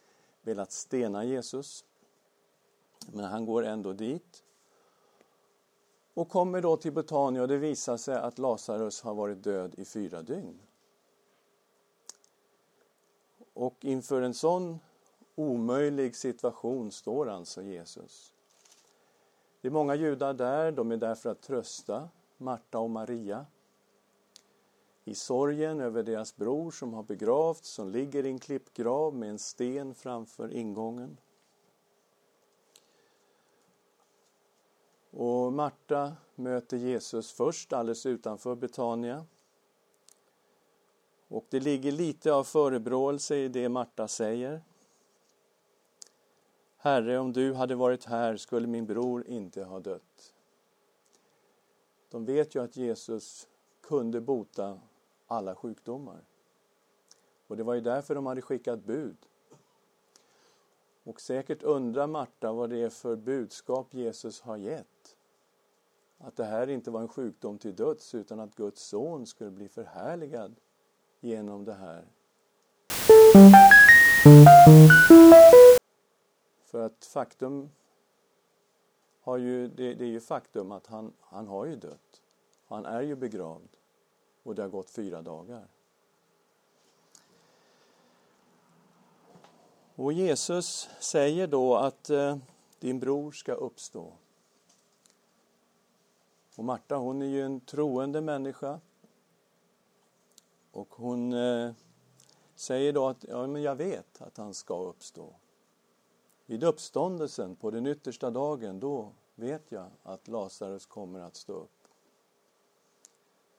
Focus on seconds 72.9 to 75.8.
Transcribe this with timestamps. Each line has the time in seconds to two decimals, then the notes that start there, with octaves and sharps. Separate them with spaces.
73.10 A4
73.35 G3
73.54 G5
73.71 G#6
73.89 A#6
74.26 D3
74.46 F5
74.67 D#3
74.90 F#6
75.10 E4
75.32 E5
75.53 B4